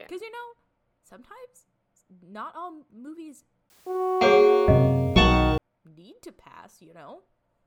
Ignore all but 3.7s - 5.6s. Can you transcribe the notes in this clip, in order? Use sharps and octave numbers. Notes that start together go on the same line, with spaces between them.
F#4
A#3 G#4 C#5 F#5
F#2 C3 D#5
B1 D#3 F#3 F#5 A5 C#6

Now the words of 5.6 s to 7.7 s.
need to pass, you know?